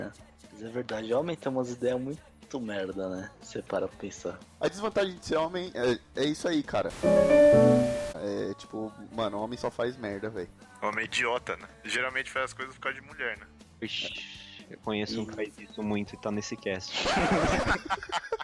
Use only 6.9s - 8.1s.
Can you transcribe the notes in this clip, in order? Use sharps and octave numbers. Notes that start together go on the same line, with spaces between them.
F3 G#3 C#4 D5
C#5
D4 D5
B2 A3 D4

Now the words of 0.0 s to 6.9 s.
né? Mas é verdade, homem tem umas ideias muito merda, né? Você para pra pensar. A desvantagem de ser homem é, é isso aí, cara.